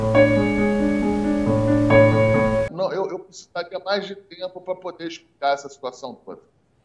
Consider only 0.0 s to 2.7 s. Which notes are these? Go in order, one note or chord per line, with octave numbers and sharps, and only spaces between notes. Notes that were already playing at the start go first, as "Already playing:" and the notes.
Already playing: A2
D4 C#5
G#3
G#3
D4
G#3
D4
A2
D4
A2 C#5
A2
A2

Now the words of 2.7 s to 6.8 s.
Não, eu, eu precisaria mais de tempo para poder explicar essa situação toda.